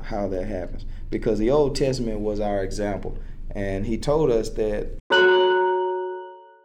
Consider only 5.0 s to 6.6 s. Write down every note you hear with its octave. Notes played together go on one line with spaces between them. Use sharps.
F#4 A4 C#5 A#5 F#6 F#7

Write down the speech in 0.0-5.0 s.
how that happens. Because the Old Testament was our example, and He told us that